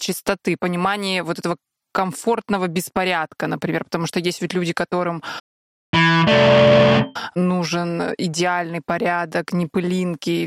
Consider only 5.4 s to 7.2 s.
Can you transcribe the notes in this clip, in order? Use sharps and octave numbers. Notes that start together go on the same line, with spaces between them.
E3
C2 A3 D5